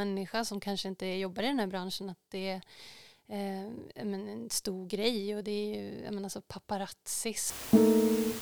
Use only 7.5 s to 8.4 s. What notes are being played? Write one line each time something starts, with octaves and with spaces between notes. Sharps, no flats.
A3 A#3 D#4 A4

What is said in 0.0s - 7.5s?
människa som kanske inte jobbar i den här branschen att det är eh, men, en stor grej och det är ju jag men, alltså paparazzis